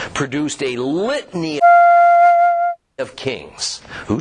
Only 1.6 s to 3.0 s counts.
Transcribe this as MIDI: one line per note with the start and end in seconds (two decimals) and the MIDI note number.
1.61 2.70 77